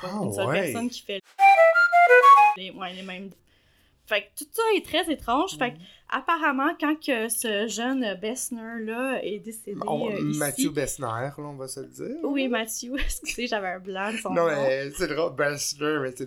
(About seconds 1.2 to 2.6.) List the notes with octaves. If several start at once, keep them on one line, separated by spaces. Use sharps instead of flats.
G5
E5
F6
F5
B4
C#6
G#5